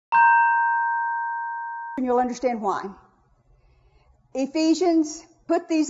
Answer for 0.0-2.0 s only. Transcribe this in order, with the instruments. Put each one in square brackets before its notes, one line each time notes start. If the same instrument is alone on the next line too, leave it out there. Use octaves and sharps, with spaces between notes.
[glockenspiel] A#5 C6 G6